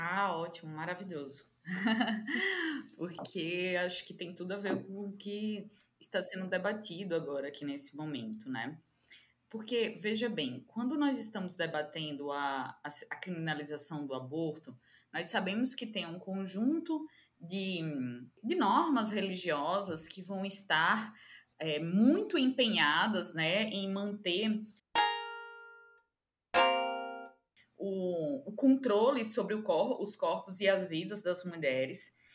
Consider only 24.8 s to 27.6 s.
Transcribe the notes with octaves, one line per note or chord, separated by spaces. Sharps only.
G#4 A#4
A#3 C4 G4 A#4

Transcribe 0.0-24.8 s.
Ah, ótimo, maravilhoso. Porque acho que tem tudo a ver com o que está sendo debatido agora aqui nesse momento, né? Porque, veja bem, quando nós estamos debatendo a, a, a criminalização do aborto, nós sabemos que tem um conjunto de, de normas religiosas que vão estar é, muito empenhadas né, em manter